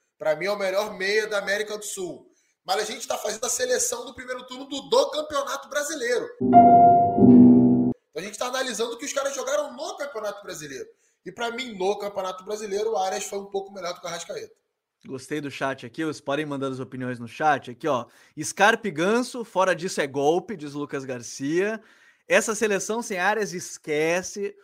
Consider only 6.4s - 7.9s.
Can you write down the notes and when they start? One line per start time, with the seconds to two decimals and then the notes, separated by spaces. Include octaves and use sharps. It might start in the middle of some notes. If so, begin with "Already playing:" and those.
Already playing: C2 B2 G3
6.53 F5
7.17 C2 B2 G3